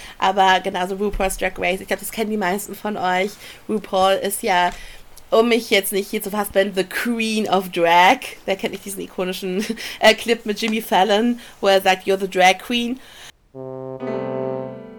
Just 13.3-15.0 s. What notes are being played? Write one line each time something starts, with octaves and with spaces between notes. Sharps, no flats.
C3
C3 B3
A3
G3